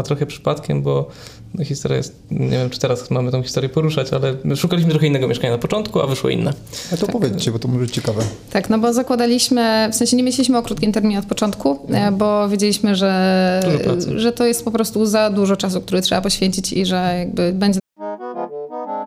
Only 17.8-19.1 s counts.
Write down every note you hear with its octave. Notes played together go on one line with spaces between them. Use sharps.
G#3 D#4
B3 F#4
F3 G#3 B3 F4
D3
B3 D#4
G#3 C4 D4